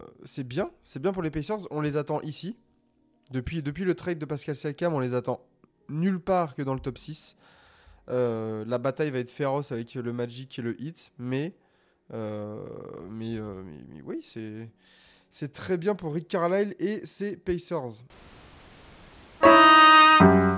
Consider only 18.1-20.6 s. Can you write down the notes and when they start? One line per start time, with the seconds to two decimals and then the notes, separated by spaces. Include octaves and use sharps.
19.43 D#4 E4 C#5
20.20 F#2 G3